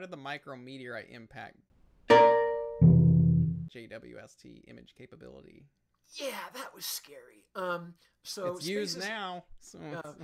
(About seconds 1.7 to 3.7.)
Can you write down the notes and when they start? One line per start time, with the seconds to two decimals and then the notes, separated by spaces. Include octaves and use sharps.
2.10 A#4 D5
2.81 F2 C3 E3